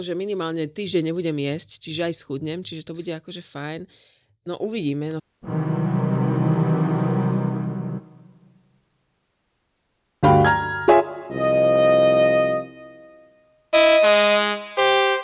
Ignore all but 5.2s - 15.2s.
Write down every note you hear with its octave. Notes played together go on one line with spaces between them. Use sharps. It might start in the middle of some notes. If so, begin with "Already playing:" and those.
C3 D#3 E3 F#3 G3
D2 G2 F#4 F5 G5 B5
A#5 F6 G#6
F4 G#4 C#5 E5 G#5
C2 F3 D#5
E4 D#5
G#3
G4 C5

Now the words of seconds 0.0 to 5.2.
že minimálne týždeň nebudem jesť, čiže aj schudnem, čiže to bude akože fajn. No uvidíme, no